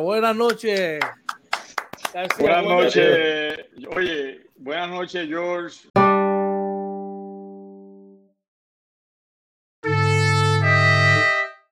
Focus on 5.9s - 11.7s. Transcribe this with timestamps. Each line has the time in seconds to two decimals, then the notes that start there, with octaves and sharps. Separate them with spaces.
5.96 G3 D4
9.86 G#2 D3 A4
10.63 G4 D#5 E5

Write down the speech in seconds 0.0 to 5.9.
Buenas noches. García, buenas, noches. Oye, buenas noches, George.